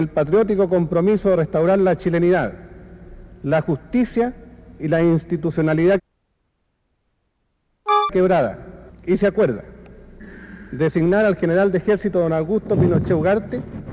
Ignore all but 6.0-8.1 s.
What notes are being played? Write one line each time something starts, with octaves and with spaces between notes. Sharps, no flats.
G#4 D6